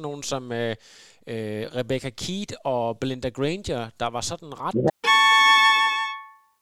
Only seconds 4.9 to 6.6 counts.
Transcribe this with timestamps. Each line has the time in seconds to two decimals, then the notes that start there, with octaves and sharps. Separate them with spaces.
5.04 A5 C#6